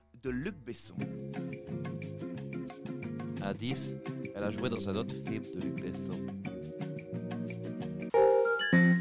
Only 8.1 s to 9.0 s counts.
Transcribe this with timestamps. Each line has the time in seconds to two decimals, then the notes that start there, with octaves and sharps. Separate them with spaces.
8.14 G4 A#4 C5 G#5
8.45 F6
8.59 G#6 A6 F#7
8.73 F3 C4 A#6